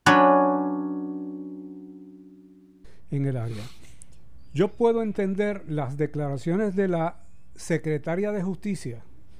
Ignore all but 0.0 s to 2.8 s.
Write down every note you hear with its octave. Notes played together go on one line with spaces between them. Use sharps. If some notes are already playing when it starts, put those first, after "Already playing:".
F#3 C#4 D4 B4 C#5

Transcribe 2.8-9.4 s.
en el área. Yo puedo entender las declaraciones de la secretaria de Justicia